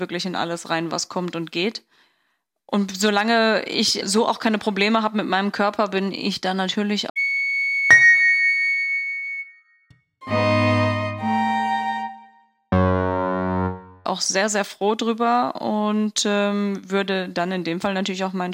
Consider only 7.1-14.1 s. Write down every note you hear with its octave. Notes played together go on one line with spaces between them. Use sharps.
C#7
A#6
G#2 B3 D#4 D#5 C6
A3 G5 A#5
F#2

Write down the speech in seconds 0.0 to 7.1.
wirklich in alles rein, was kommt und geht. Und solange ich so auch keine Probleme habe mit meinem Körper, bin ich da natürlich